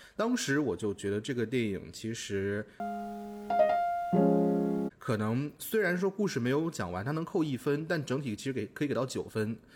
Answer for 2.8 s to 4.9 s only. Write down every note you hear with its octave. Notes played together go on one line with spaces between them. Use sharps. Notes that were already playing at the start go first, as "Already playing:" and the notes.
Already playing: G#3 F5
F5
D#5
F5
F3 G#3 C#4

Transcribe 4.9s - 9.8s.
可能虽然说故事没有讲完，它能扣一分，但整体其实给可以给到九分。